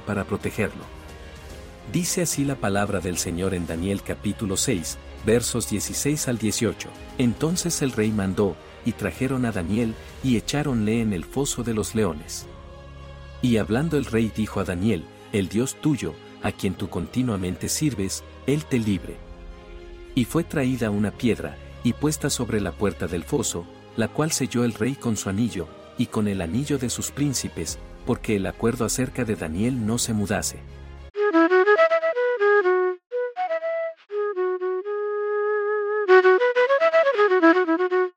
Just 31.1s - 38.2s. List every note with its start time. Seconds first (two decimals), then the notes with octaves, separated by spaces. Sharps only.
31.16 G#4
31.32 E4
31.49 F#4
31.65 G#4
31.77 E5
31.90 E5
32.01 E5
32.14 B4
32.39 G#4
32.63 F#4
33.12 B4
33.37 F#5
33.49 E5
33.61 E5
34.11 G#4
34.35 F#4
34.60 F#4
34.84 G#4
36.07 F#4
36.23 F#4
36.39 B4
36.55 B4
36.68 C#5
36.79 E5
36.92 E5
37.04 C#5
37.13 B4
37.17 G#4
37.29 F#4
37.41 E4
37.54 F#4
37.66 E4
37.78 F#4
37.90 F#4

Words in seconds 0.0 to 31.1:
para protegerlo. Dice así la palabra del Señor en Daniel capítulo 6, versos 16 al 18. Entonces el rey mandó, y trajeron a Daniel, y echáronle en el foso de los leones. Y hablando el rey dijo a Daniel, el Dios tuyo, a quien tú continuamente sirves, él te libre. Y fue traída una piedra, y puesta sobre la puerta del foso, la cual selló el rey con su anillo, y con el anillo de sus príncipes, porque el acuerdo acerca de Daniel no se mudase.